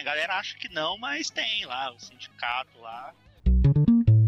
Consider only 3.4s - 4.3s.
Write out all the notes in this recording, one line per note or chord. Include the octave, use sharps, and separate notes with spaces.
B1
C#3
D3
A#3
A2